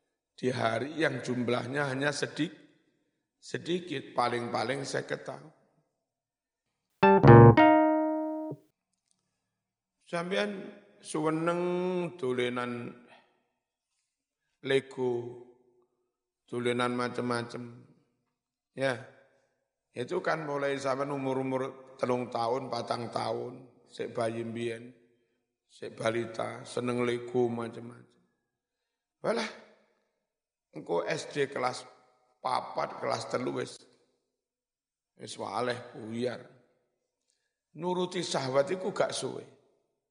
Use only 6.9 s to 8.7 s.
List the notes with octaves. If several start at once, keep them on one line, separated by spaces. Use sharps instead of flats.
G3 A5
C#2 A#2
D#4 F5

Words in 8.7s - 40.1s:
sampean suweneng dolenan Lego dolenan macam-macam ya itu kan mulai zaman umur-umur telung tahun, patang tahun, sek bayi mbien, sek balita, seneng lego macam-macam. Walah, engko SD kelas papat, kelas telu wis wis waleh buyar. Nuruti syahwat itu gak suwe.